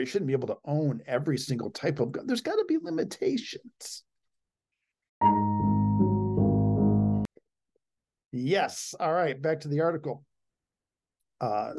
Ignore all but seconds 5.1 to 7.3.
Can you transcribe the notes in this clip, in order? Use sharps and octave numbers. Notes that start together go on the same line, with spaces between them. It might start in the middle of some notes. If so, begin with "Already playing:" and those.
G#2 A#5
G#1
F#3
G#1
G#2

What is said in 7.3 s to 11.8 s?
Yes. All right. Back to the article. Uh,